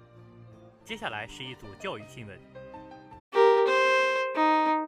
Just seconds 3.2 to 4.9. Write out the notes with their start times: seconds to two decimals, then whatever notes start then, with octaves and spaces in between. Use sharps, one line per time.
3.33 G4 A#4
3.67 C5
4.35 D#4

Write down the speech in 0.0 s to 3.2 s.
接下来是一组教育新闻。